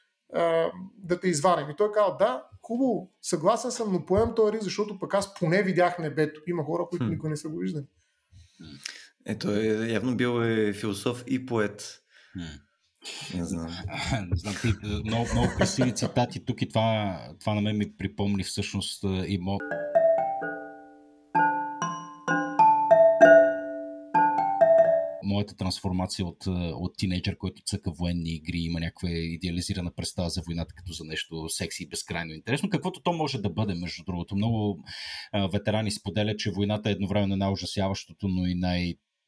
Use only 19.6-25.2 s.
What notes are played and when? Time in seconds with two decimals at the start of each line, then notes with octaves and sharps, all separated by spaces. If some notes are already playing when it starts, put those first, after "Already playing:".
Already playing: D4 A4 C5
19.71 D5
19.95 E5
20.18 G5
20.41 D4 A4 C5
21.35 D4 C5 A5
21.82 C6
22.28 D4 C5 C6
22.59 A5
22.91 E5
23.21 D4 C5 E5
24.14 D4 C5 A5
24.38 G5
24.61 E5
24.78 E5
24.85 D5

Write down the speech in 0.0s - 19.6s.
а, да те извадим. И той казва, да, хубаво, съгласен съм, но поем този риск, защото пък аз поне видях небето. Има хора, които никога не са го виждали. Ето, е, явно бил е философ и поет. Не знам. Не знам много, много красиви цитати тук и това, това на мен ми припомни всъщност и мо,